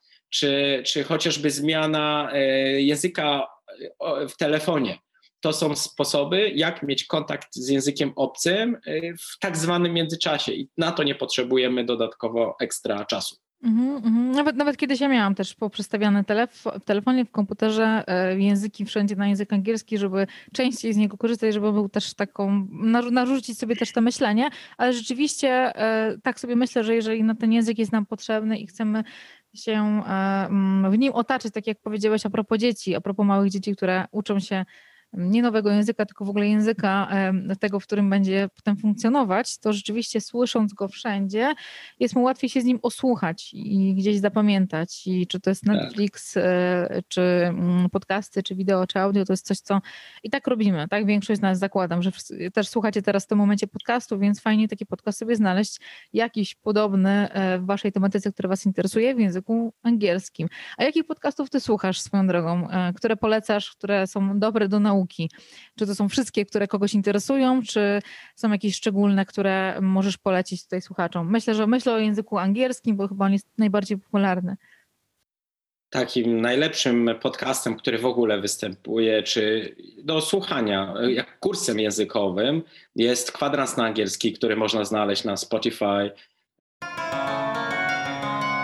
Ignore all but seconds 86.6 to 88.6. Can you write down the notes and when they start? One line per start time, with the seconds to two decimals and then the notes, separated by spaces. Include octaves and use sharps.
86.82 F4
86.97 E4
87.12 C#3
87.27 A3
87.54 A#3
87.71 F#4
87.89 F5
88.05 C#3
88.22 G#3
88.41 F#5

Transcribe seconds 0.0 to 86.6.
czy, czy chociażby zmiana języka w telefonie. To są sposoby, jak mieć kontakt z językiem obcym y, w tak zwanym międzyczasie i na to nie potrzebujemy dodatkowo ekstra czasu. Mm -hmm. Nawet, nawet kiedyś ja miałam też poprzestawiane telef w telefonie, w komputerze e, języki wszędzie na język angielski, żeby częściej z niego korzystać, żeby był też taką, narzucić sobie też to myślenie, ale rzeczywiście e, tak sobie myślę, że jeżeli na ten język jest nam potrzebny i chcemy się e, w nim otaczyć, tak jak powiedziałeś a propos dzieci, a propos małych dzieci, które uczą się nie nowego języka, tylko w ogóle języka tego, w którym będzie potem funkcjonować, to rzeczywiście słysząc go wszędzie, jest mu łatwiej się z nim osłuchać i gdzieś zapamiętać. I czy to jest tak. Netflix, tak. czy mm, podcasty, czy wideo, czy audio, to jest coś, co i tak robimy, tak? Większość z nas zakładam, że też słuchacie teraz w tym momencie podcastu, więc fajnie taki podcast sobie znaleźć, jakiś podobny e, w waszej tematyce, która was interesuje w języku angielskim. A jakich podcastów ty słuchasz swoją drogą, e, które polecasz, które są dobre do nauki? Nauki? Czy to są wszystkie, które kogoś interesują, czy są jakieś szczególne, które możesz polecić tutaj słuchaczom? Myślę, że myślę o języku angielskim, bo chyba on jest najbardziej popularny. Takim najlepszym podcastem, który w ogóle występuje, czy do słuchania, jak kursem językowym, jest kwadrans na angielski, który można znaleźć na Spotify,